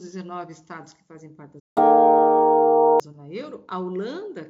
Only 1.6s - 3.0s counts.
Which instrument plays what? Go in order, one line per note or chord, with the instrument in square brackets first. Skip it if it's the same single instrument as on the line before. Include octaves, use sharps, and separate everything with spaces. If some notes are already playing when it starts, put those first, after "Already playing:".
[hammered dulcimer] D#3 A#3 D#4 G#4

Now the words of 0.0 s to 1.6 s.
19 estados que fazem parte da